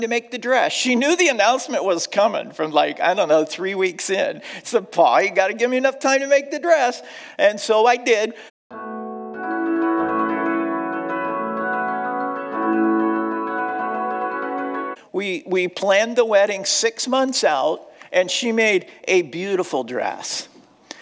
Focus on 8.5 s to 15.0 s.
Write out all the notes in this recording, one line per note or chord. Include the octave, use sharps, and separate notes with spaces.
B2 A3
C#4 F#4
E4
C#4
E4 A4
C#5
F#4 B4
F#2 E3 A3
B4 E5
F#4 B4
E4 A4
B4 E5
A4 C#5
B4 E5
B2 A3
C#5 F#5
B4 E5
C#4
B3
C#4
A4 C#5
A2 A3 F#4 B4
E4 A4
B4 E5
B4 E5
A4 C#5
A4 C#5
B4 E5
C#5 F#5
B4 E5
F#4 B4
B2 A3 A4 C#5
B4 E5
A4 C#5
F#4 B4
C#4
C#4 F#4
F#4 B4
A4 C#5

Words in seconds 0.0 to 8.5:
to make the dress. She knew the announcement was coming from like, I don't know, three weeks in. So, Paul, you got to give me enough time to make the dress. And so I did.